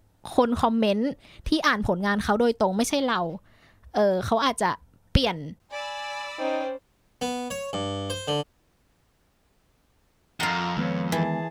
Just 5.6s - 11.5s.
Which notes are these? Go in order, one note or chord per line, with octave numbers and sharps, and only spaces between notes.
D5 G#5 B5 E6
C#4 D#4 C5 G5
B3
C#5
G2
C5
D3
F2 F4 F#5 A#5
D#3 G#3 B3 B4 C#5
E3 G#4 A5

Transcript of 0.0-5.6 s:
คนคอมเมนต์ที่อ่านผลงานเขาโดยตรงไม่ใช่เราเออเขาอาจจะเปลี่ยน